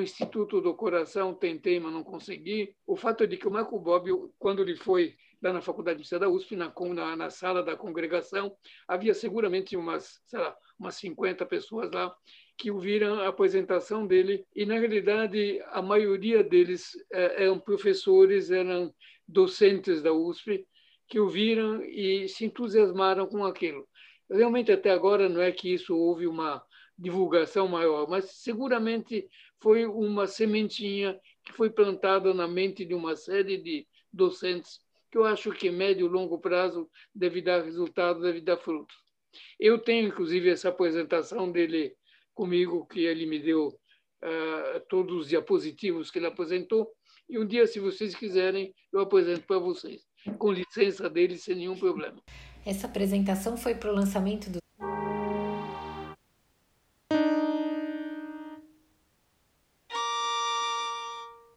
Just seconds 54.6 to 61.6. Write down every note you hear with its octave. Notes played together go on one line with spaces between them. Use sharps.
D#2 G#3 G4 G#5 A#5 C#6
D4 D#4
A#4 D6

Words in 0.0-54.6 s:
o Instituto do Coração, tentei, mas não consegui. O fato é de que o Marco Bob, quando ele foi lá na Faculdade de Medicina da USP, na, na, na sala da congregação, havia seguramente umas, sei lá, umas 50 pessoas lá que ouviram a apresentação dele e, na realidade, a maioria deles eh, eram professores, eram docentes da USP, que ouviram e se entusiasmaram com aquilo. Realmente, até agora, não é que isso houve uma divulgação maior, mas seguramente foi uma sementinha que foi plantada na mente de uma série de docentes que eu acho que médio e longo prazo deve dar resultado, deve dar frutos. Eu tenho, inclusive, essa apresentação dele comigo, que ele me deu uh, todos os diapositivos que ele apresentou, e um dia, se vocês quiserem, eu apresento para vocês com licença dele, sem nenhum problema. Essa apresentação foi para o lançamento do